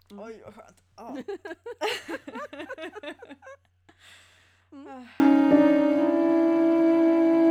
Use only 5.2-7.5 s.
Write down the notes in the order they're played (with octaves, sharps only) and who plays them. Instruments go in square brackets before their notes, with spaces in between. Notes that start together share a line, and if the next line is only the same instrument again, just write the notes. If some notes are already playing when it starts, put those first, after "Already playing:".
Already playing: [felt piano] C#4 [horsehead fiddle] D#4
[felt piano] D4
[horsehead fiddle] E4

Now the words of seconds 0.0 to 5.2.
Mm. Oj vad skönt. Ja. Mm.